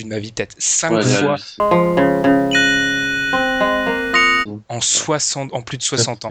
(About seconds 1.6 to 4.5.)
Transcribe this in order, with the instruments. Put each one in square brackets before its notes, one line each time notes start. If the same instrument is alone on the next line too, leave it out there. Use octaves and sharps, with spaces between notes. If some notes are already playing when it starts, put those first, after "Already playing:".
Already playing: [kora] G#3
F3
C#3
C#3
[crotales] F#6 A#6 D#7 F#7
[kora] C4
G#3
A#3
[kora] F4 [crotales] D#6 A#6 C#7 F7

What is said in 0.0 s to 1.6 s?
de ma vie, peut-être 5 Ouais, fois